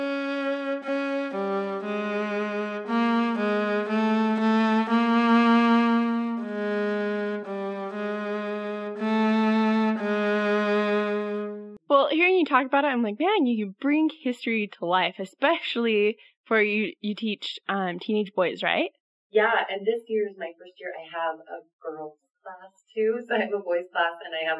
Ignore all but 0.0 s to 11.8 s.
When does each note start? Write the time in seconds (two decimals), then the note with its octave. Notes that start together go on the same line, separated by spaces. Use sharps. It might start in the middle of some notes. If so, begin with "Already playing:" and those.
Already playing: C#4
0.84 C#4
1.35 G3
1.85 G#3
2.88 A#3
3.38 G#3
3.89 A3
4.40 A3
4.90 A#3
6.43 G#3
7.46 G3
7.95 G#3
8.98 A3
10.00 G#3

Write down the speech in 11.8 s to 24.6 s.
Well, hearing you talk about it, I'm like, man, you can bring history to life, especially for you. You teach um, teenage boys, right? Yeah, and this year is my first year. I have a girls class too, so I have a boys class and I have